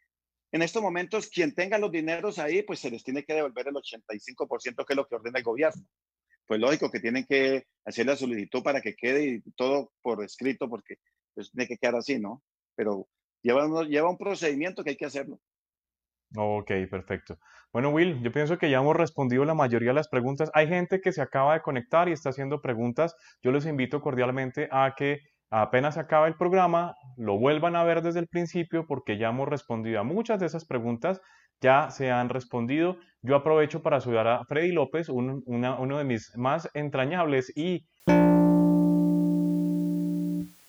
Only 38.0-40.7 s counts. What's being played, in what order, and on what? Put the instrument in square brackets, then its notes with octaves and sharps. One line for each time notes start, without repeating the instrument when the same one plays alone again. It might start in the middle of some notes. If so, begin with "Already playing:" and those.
[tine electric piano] F3 D4